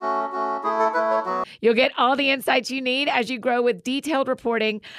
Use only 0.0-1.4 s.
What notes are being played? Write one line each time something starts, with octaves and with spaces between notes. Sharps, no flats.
A3 C#4 F#4
A3 C#4 F#4
A3 E4 G#4
A4
A3 E4 B4
C#5
F#3 B3 F#4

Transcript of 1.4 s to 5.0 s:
You'll get all the insights you need as you grow with detailed reporting